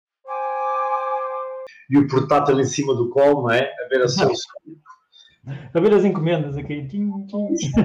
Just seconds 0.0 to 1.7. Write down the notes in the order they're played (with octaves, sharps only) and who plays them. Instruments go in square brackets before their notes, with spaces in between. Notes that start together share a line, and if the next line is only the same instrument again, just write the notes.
[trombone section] C5 [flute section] G5 G#5 D6